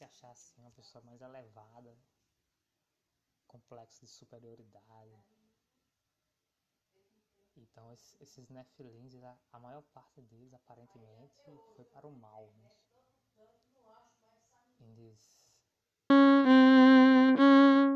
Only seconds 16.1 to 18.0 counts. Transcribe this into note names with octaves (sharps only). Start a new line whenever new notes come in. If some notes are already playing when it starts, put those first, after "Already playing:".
Already playing: C#4
C4
C#4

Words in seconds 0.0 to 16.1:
achar assim, uma pessoa mais elevada, complexo de superioridade. Então esses nefilins, a maior parte deles aparentemente foi para o mal. Né? Eles